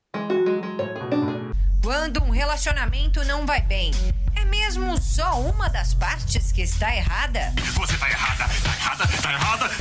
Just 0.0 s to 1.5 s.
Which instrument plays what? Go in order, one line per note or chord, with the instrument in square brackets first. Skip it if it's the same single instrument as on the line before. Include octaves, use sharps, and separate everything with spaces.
[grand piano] E3 [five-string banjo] G#3
[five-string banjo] F#4
[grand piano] F#3
[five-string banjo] G#3
[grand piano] F#3
[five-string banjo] G#3
[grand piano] A2 [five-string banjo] C#5
[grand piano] B2 [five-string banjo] G#4
[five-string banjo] D4
[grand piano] A2
[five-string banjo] G#4